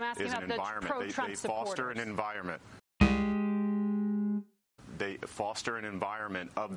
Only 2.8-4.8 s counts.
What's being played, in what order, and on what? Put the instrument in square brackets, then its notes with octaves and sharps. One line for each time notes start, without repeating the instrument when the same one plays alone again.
[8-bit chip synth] C2 [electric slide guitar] G#3 G4